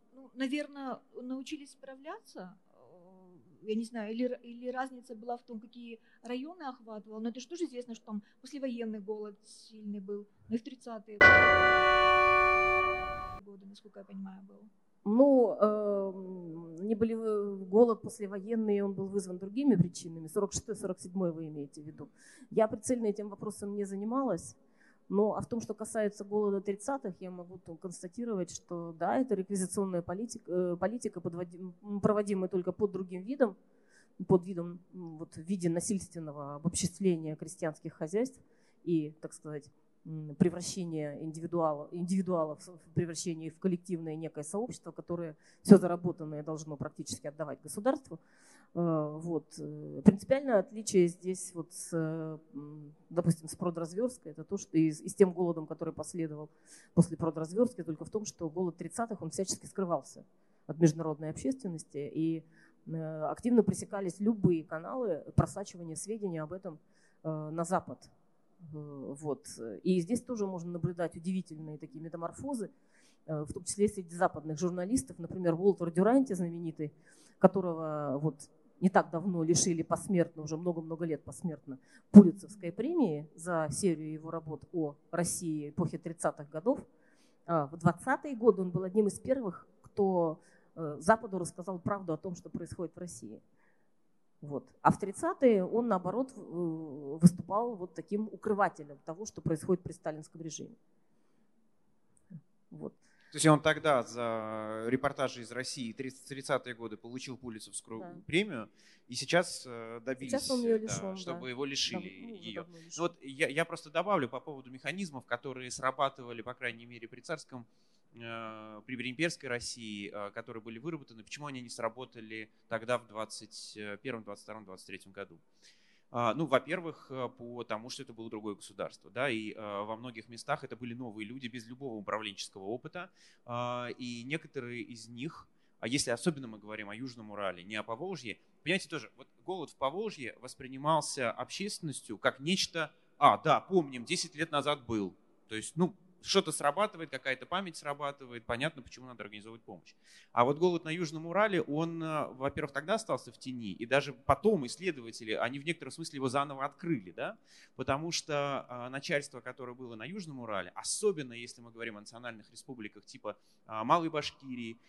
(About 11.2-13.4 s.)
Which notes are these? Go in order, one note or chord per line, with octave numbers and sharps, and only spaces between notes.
F#4 D5 F#6 B6